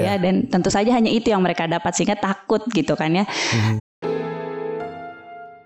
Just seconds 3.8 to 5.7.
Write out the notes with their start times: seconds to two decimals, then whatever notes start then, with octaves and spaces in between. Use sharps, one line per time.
4.02 E3 A#3 C4 E4 G#4 A4
4.80 F5